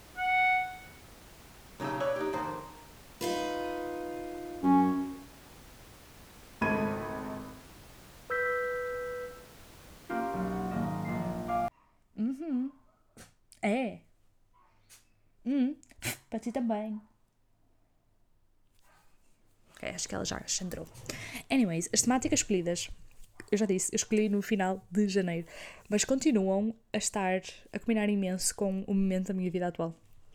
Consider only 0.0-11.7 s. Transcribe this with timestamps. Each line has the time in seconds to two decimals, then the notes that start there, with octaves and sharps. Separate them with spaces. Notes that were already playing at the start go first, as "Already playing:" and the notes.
0.18 F#5
1.80 B1 C#3 D#4 G4 E5
2.00 B4 C#5 D5 E5
2.16 D#4 G4
2.33 F2 G#2 D#3 C5
3.21 D#4 F4 B4
4.63 F#2 C#4
6.61 G#1 C#2 A3 B5 G#6 D#7
8.30 B4 E6 G6 B6
10.09 A#3 C4 C#4 F4 G4
10.33 B1
10.52 F#5
10.71 G#1 A#3 D#5 A#6 E7
11.05 A#1 C7
11.48 F5 G#5 D6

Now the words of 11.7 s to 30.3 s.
Uhum. É. Hum, para ti também. Ok, acho que ela já chandrou. Anyways, as temáticas escolhidas, eu já disse, eu escolhi no final de janeiro, mas continuam a estar a combinar imenso com o momento da minha vida atual.